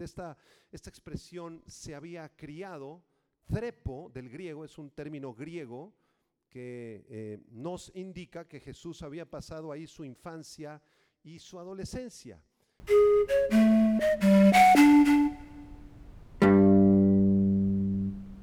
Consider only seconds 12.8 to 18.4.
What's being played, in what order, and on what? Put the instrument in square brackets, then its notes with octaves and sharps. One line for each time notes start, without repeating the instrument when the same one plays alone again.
[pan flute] G#4
C#5
A3
D#5
G3
F#5
D4
D4
[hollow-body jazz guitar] G2 G3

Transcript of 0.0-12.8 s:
Esta, esta expresión se había criado, trepo del griego, es un término griego que eh, nos indica que Jesús había pasado ahí su infancia y su adolescencia.